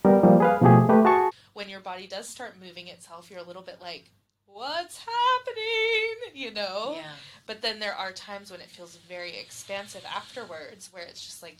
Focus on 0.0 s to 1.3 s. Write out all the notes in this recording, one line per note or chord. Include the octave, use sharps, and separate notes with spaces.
G3 B3 A#4
F3 G3 A#3
G#4 B4 F5
B2 F3 A3 G4 G#4
A3 G4 B4
F#4 G#4 A5 C#6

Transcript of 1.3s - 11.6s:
when your body does start moving itself, you're a little bit like, what's happening? You know? Yeah. But then there are times when it feels very expansive afterwards where it's just like,